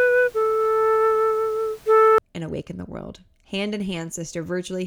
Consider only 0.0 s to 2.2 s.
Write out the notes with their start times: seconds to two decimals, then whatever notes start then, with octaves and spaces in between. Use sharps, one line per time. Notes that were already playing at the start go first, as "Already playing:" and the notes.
Already playing: B4
0.34 A4
1.87 A4